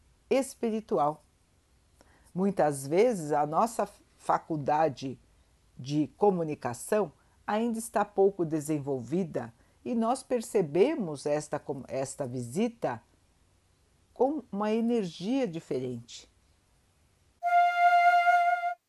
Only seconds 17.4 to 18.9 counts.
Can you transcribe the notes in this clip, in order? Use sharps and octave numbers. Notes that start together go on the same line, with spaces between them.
F5